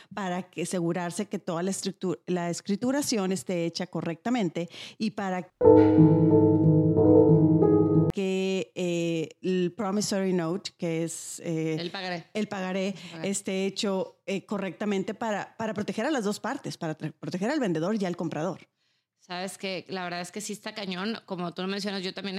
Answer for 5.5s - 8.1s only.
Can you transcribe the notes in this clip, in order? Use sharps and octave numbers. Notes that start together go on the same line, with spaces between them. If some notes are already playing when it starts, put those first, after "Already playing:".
B4
G#2 A4
E3
G#2 A4
E3
G#2 A4
B4
A4
E3
G#2 G#4
E3